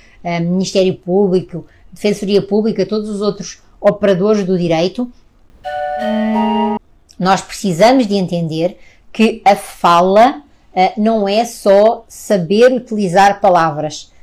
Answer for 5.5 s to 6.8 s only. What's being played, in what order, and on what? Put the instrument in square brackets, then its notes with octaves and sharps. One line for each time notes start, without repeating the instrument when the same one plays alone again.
[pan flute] D5 [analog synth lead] F#5
[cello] A3 [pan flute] D#5
[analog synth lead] G#4 [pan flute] A#5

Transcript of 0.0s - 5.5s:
uh, Ministério Público, Defensoria Pública, todos os outros operadores do direito,